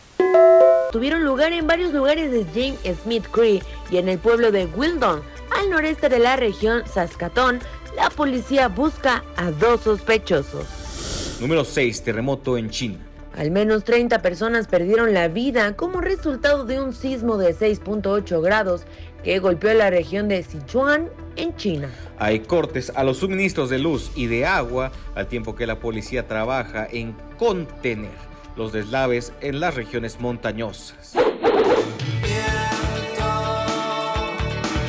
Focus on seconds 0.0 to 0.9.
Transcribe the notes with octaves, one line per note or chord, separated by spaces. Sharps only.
F#4
E5
C5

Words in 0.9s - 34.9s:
tuvieron lugar en varios lugares de James Smith Cree y en el pueblo de Wildon, al noreste de la región Saskatoon. La policía busca a dos sospechosos. Número 6. Terremoto en China. Al menos 30 personas perdieron la vida como resultado de un sismo de 6.8 grados que golpeó la región de Sichuan en China. Hay cortes a los suministros de luz y de agua al tiempo que la policía trabaja en contener los deslaves en las regiones montañosas.